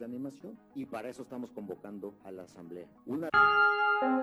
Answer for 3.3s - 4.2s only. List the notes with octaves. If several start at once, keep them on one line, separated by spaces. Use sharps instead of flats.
G#4 F6
C4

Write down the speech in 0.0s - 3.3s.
animación? Y para eso estamos convocando a la Asamblea. Una